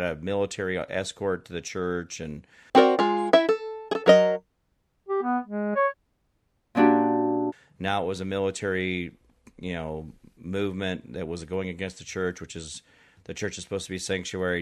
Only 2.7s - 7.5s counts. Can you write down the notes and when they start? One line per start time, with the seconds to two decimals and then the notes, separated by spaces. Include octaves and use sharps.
2.75 C4 F#4 A#4 D5
2.99 G#3 F4
3.33 E4 E5
3.49 A4
3.91 G#4 A4
4.06 F#3 A#4 D#5
5.09 G4
5.23 B3
5.47 G#3
5.76 C#5
6.75 A#2 C#4 D4 F#4 G4